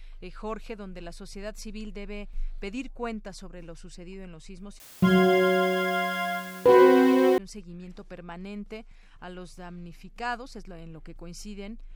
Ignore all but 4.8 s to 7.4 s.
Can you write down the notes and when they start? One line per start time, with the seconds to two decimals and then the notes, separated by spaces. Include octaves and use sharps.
5.02 F#3 F5 C6 G#6
6.66 C4 F#4 B4 C5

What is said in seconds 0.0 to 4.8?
eh, Jorge, donde la sociedad civil debe pedir cuentas sobre lo sucedido en los sismos